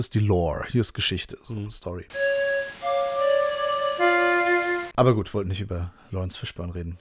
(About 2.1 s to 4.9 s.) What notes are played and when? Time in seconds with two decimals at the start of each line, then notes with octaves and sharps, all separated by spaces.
2.14 C#5 G#6
2.82 C#5 F5 D6
3.18 D5
3.98 F4